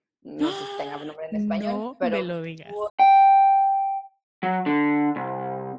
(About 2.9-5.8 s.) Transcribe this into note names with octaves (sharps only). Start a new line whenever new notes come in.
G5
F#3
D3
C2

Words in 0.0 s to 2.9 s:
No sé si tenga nombre en español, no pero me lo digas.